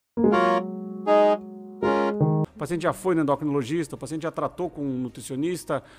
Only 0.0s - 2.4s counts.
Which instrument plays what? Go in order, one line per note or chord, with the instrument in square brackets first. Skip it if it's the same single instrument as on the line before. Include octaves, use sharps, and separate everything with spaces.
[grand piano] A#3
G#3
[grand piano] F#3 [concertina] A#3 F4 A#4 C#5
[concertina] G#3 D#4 G#4
[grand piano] G#3 [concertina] C#4 F4 A#4
[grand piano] D#3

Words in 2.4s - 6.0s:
O paciente já foi no endocrinologista, o paciente já tratou com um nutricionista.